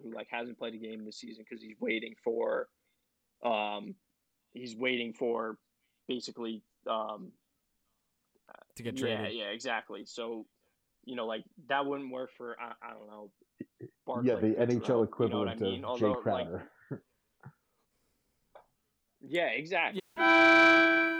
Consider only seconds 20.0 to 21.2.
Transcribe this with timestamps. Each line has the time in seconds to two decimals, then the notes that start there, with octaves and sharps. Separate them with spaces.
20.20 E4 G5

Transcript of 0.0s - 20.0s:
who like hasn't played a game this season because he's waiting for, um, he's waiting for basically, um, to get traded. yeah, yeah, exactly. So, you know, like that wouldn't work for I, I don't know. yeah, Barclay the Goodrow, NHL you know equivalent I mean? of Although, Jay like, Crowder. yeah, exactly.